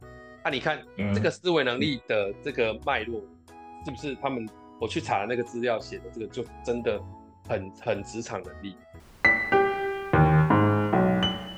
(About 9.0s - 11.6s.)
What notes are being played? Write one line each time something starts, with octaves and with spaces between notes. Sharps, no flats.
B6
G4
D#2
G#2
B1
F#7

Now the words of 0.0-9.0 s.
那、啊、你看、嗯、这个思维能力的这个脉络，是不是他们我去查那个资料写的这个就真的很很职场能力？